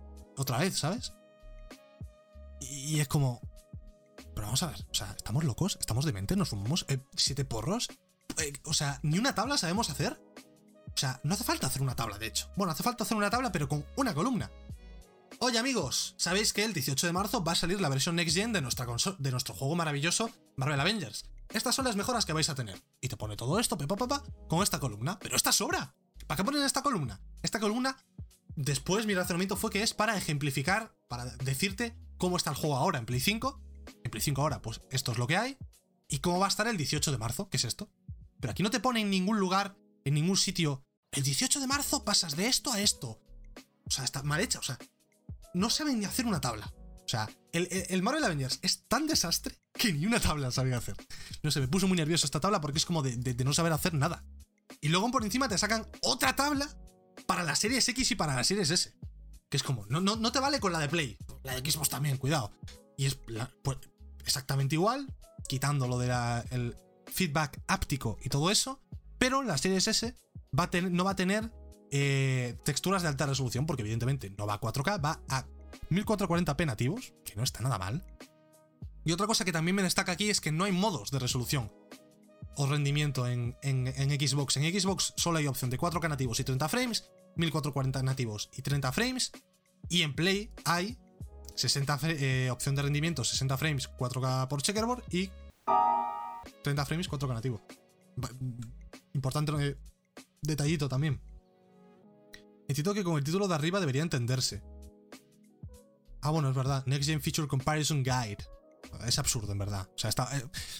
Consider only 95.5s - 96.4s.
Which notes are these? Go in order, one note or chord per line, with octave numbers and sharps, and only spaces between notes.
E5 F#5 G#5 A#5 D6 D#6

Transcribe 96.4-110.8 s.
30 frames, 4K nativo. Va- Importante eh, detallito también. Necesito que con el título de arriba debería entenderse. Ah, bueno, es verdad. Next Gen Feature Comparison Guide. Es absurdo, en verdad. O sea, está, eh,